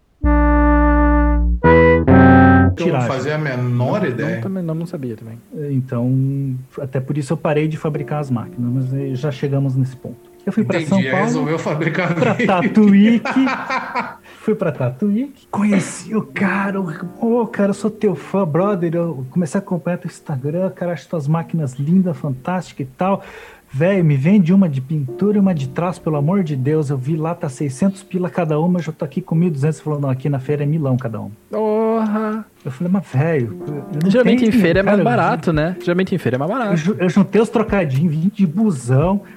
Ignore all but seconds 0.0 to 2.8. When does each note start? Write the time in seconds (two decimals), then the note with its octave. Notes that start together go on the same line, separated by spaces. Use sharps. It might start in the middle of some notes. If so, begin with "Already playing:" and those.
0.24 A#1 D4
1.64 E2 B4
2.08 F#2 C3 F#3 C4